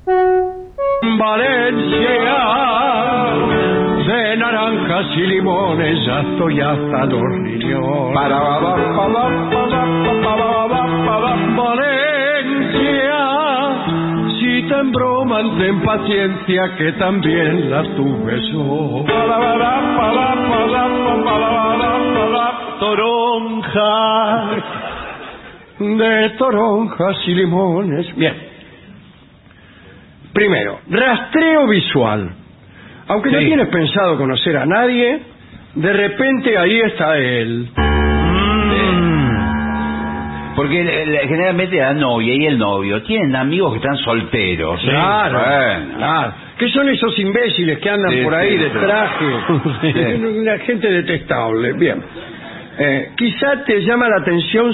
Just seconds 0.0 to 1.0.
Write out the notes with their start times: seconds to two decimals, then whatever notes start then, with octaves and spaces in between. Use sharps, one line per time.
0.07 F#4
0.78 C#5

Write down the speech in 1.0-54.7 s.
Valencia, de naranjas y limones, ya estoy hasta los riñones. Para. Te embroman, ten paciencia que también la tuve yo. Toronja. De toronjas y limones. Bien. Primero, rastreo visual. Aunque no tienes pensado conocer a nadie, de repente ahí está él. Porque generalmente la novia y el novio tienen amigos que están solteros. Claro, Bueno. claro. ¿Qué son esos imbéciles que andan Sí, por ahí sí, de traje? Sí. Una gente detestable. Bien. Eh, quizá te llama la atención